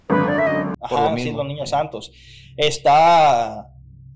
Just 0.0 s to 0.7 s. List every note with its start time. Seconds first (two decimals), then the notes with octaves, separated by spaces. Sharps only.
0.09 G#1 F#2 D3 B4
0.28 D5
0.38 E5
0.46 D#5